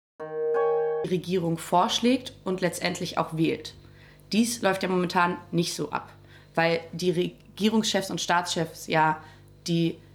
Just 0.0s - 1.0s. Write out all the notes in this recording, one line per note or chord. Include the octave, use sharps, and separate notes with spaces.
D#3
C#5 G5 G#5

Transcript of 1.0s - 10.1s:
Regierung vorschlägt und letztendlich auch wählt. Dies läuft ja momentan nicht so ab, weil die Regierungschefs und Staatschefs ja die